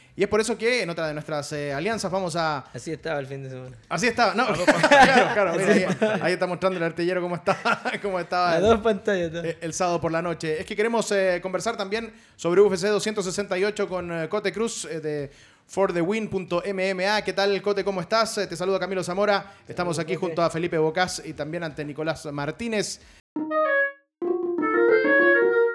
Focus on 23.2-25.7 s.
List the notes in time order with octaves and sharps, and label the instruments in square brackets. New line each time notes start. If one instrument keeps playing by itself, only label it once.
[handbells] D#4
[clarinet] D#5
C#5
[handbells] F4
F#4
F4
D#4
[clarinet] A4
[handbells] F4 [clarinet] A#4
[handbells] A4 [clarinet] C5
[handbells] D#4 [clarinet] C#5
[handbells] F4 [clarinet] C#5
[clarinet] A#4
[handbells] F#4
[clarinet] A#4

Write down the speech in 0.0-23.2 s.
Y es por eso que en otra de nuestras alianzas vamos a. Así estaba el fin de semana. Así estaba, no. claro, claro, ahí, está mostrando el artillero cómo, está, cómo estaba. A dos pantallas. El, sábado por la noche. Es que queremos conversar también sobre UFC 268 con Cote Cruz de forthewin.mma. ¿Qué tal, Cote? ¿Cómo estás? Te saluda Camilo Zamora. Estamos aquí junto a Felipe Bocas y también ante Nicolás Martínez,